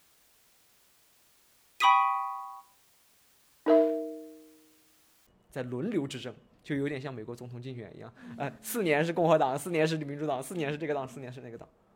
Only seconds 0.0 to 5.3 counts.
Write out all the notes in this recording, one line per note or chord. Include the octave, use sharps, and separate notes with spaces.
G5 B5 C#6 D#6 B6 D#7
D#4 A#4 E5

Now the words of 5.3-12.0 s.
在轮流执政，就有点像美国总统竞选一样，哎，四年是共和党，四年是民主党，四年是这个党，四年是那个党，